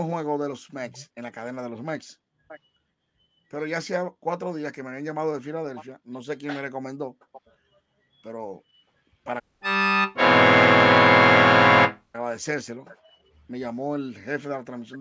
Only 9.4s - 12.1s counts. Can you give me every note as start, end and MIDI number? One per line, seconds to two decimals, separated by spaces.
9.64 10.04 55
9.64 10.04 81
9.64 10.04 87
10.17 11.84 44
10.17 11.84 47
10.17 11.84 52
10.17 11.84 60
10.17 11.84 73
10.17 11.84 77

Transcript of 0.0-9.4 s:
juego de los Mets en la cadena de los Mets. Pero ya hacía cuatro días que me habían llamado de Filadelfia. No sé quién me recomendó, pero para